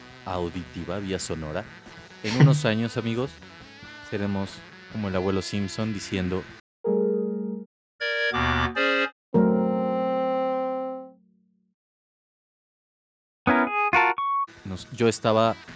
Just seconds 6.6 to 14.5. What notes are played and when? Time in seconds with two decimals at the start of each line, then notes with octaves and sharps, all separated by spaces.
6.84 G3 A3 G#4 A#4
8.01 A#4 D5 G#6
8.33 D#2 B2 B3 D6
8.76 C#4 G#4 C5 D5
9.34 F#3 A3 C4 A#4
13.47 B3 C#4 E4 A#4
13.67 G#4
13.93 F4 F#4 A#4 A5
14.18 C#6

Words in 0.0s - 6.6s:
auditiva, vía sonora. En unos años, amigos, seremos como el abuelo Simpson diciendo,